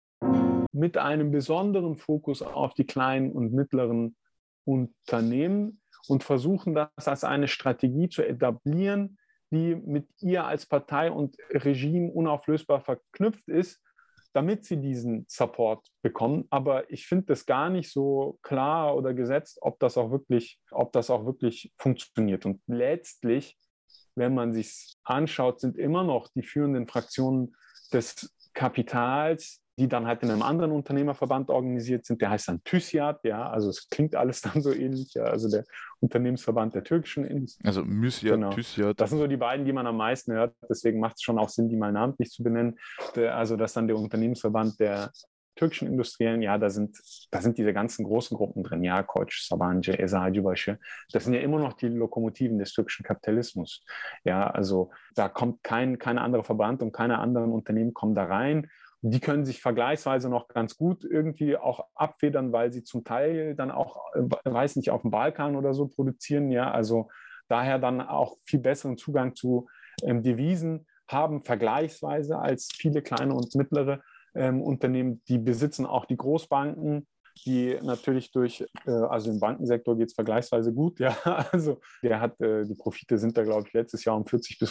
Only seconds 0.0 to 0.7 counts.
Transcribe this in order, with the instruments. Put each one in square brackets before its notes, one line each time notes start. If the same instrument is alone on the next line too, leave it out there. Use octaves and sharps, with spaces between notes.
[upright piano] A#2 F#3 C4